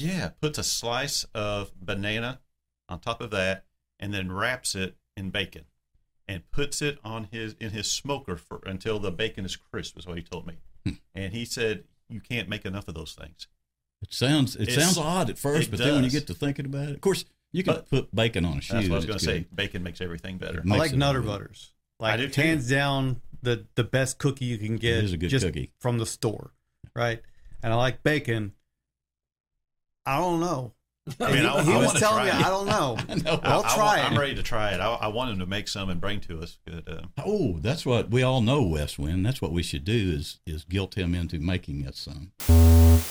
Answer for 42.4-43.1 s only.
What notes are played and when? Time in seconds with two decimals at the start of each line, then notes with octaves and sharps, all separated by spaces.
42.49 E2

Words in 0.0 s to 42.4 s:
Yeah, puts a slice of banana on top of that, and then wraps it in bacon, and puts it on his in his smoker for until the bacon is crisp. Is what he told me, Hmm. and he said you can't make enough of those things. It sounds it It's- sounds odd at first, it but then when you get to thinking about it, of course, you can But- put bacon on a shoe. That's what I was going it's to say. Bacon makes everything better. It I like it Nutter good. Butters. Like I do too. hands down the the best cookie you can get It is a good just cookie. from the store, right? And I like bacon. I don't know. I mean, he, I, he I was telling me, it. I don't know. know. I'll I- I try want- it. I'm ready to try it. I, I want him to make some and bring to us. Good. Uh, Oh, that's what we all know, Wes Wynn. That's what we should do is is guilt him into making us some.